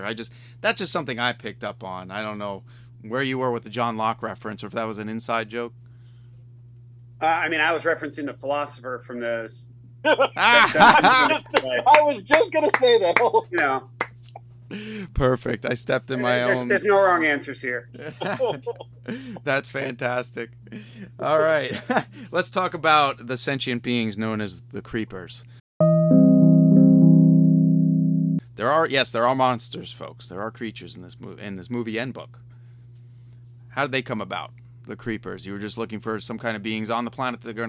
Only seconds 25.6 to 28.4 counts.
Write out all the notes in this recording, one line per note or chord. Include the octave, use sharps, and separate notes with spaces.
E3 D#5
G3 C4
E3
G3 C4
E3